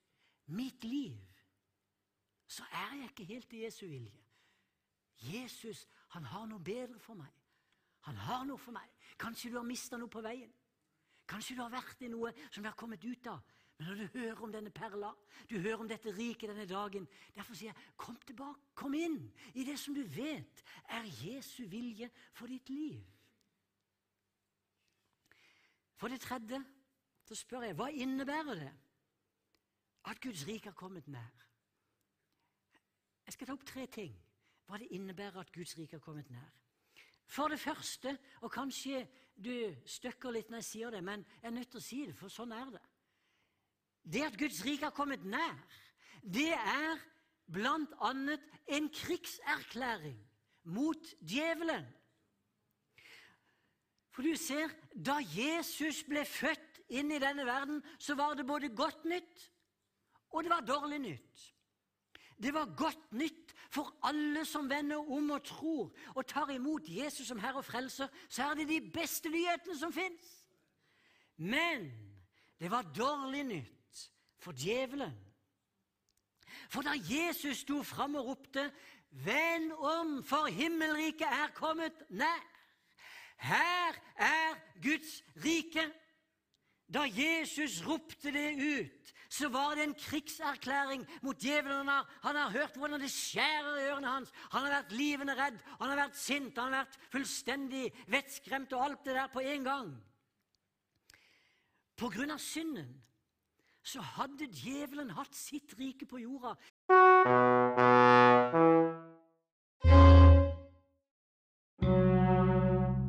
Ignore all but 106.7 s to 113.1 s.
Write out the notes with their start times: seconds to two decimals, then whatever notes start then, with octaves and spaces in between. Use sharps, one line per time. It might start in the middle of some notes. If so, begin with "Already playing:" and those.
106.90 F#4
107.25 B2
107.77 B2
108.53 E3
109.84 E2 C#4 C5
111.82 C2 F#3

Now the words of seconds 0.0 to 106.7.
mitt liv, så er jeg ikke helt i Jesu vilje. Jesus han har noe bedre for meg. Han har noe for meg. Kanskje du har mista noe på veien. Kanskje du har vært i noe som du har kommet ut av. Men når du hører om denne perla, du hører om dette riket denne dagen Derfor sier jeg, kom tilbake, kom inn i det som du vet er Jesu vilje for ditt liv. For det tredje så spør jeg hva innebærer det at Guds rike har kommet nær? Jeg skal ta opp tre ting hva det innebærer at Guds rike har kommet nær. For det første, og kanskje du støkker litt når jeg sier det, men jeg er nødt til å si det, for sånn er det. Det at Guds rike har kommet nær, det er blant annet en krigserklæring mot djevelen. For du ser, da Jesus ble født inn i denne verden, så var det både godt nytt, og det var dårlig nytt. Det var godt nytt for alle som vender om og tror og tar imot Jesus som Herre og Frelser. Så er det de beste nyhetene som fins. Men det var dårlig nytt for djevelen. For da Jesus sto fram og ropte 'Vend om, for himmelriket er kommet nær', her er Guds rike. Da Jesus ropte det ut, så var det en krigserklæring mot djevelen. Han har hørt hvordan det skjærer i ørene hans. Han har vært livende redd, han har vært sint, han har vært fullstendig vettskremt og alt det der på en gang. På grunn av synden så hadde djevelen hatt sitt rike på jorda